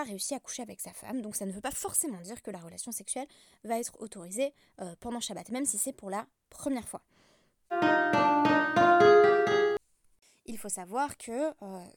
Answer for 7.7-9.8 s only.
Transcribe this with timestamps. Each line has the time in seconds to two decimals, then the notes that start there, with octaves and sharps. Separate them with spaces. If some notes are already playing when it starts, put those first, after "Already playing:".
Already playing: F4 G4
7.82 D#4
8.13 D4
8.45 D#4
8.76 F4
9.00 G#4
9.24 G4
9.47 G#4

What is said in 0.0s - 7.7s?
réussi à coucher avec sa femme, donc ça ne veut pas forcément dire que la relation sexuelle va être autorisée euh, pendant Shabbat, même si c'est pour la première fois.